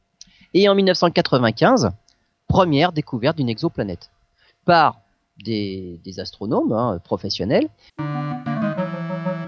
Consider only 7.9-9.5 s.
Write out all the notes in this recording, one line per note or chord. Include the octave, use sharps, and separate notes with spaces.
D3 D#4
B3
B3
D3 A#3
A3
D#3 G#3
E3 F#3
F3
F#3
F#3